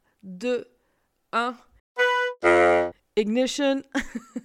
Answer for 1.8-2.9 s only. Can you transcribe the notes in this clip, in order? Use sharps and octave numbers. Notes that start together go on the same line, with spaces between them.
B4
F2